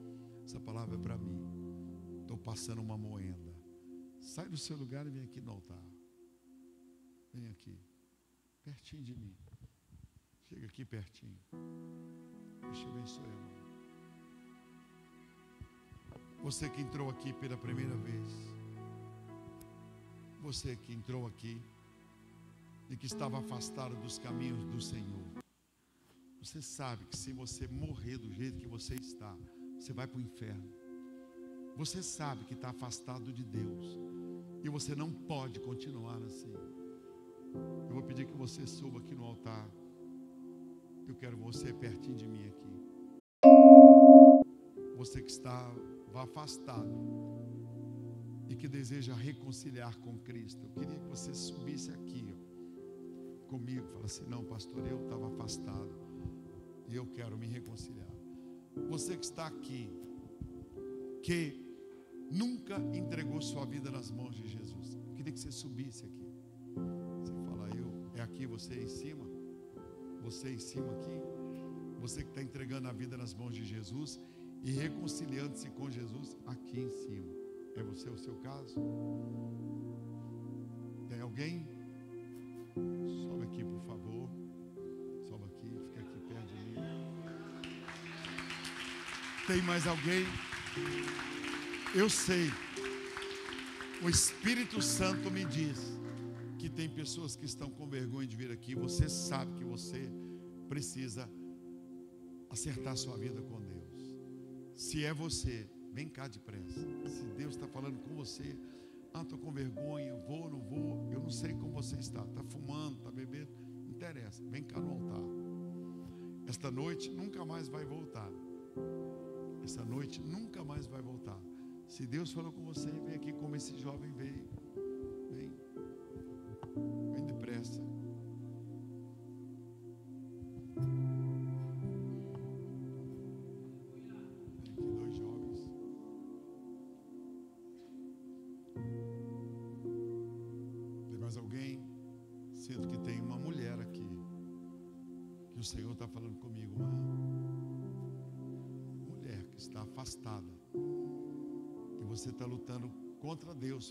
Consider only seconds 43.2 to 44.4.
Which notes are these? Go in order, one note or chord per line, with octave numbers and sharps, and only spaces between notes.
C4 C#4 C#5 D#5 F5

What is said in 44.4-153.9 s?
Você que está afastado e que deseja reconciliar com Cristo. Eu queria que você subisse aqui ó, comigo. Fala assim: não, pastor, eu estava afastado e eu quero me reconciliar. Você que está aqui, que nunca entregou sua vida nas mãos de Jesus. Eu queria que você subisse aqui. Você fala, eu, é aqui, você em cima? Você em cima aqui? Você que está entregando a vida nas mãos de Jesus e reconciliando-se com Jesus aqui em cima. É você o seu caso? Tem alguém? Sobe aqui, por favor. Sobe aqui, fica aqui perto de mim. Tem mais alguém? Eu sei. O Espírito Santo me diz que tem pessoas que estão com vergonha de vir aqui. Você sabe que você precisa acertar sua vida com Deus. Se é você, Vem cá depressa. Se Deus está falando com você, ah, estou com vergonha, vou, não vou, eu não sei como você está. Está fumando, está bebendo, não interessa. Vem cá no altar. Esta noite nunca mais vai voltar. Essa noite nunca mais vai voltar. Se Deus falou com você, vem aqui como esse jovem veio. Deus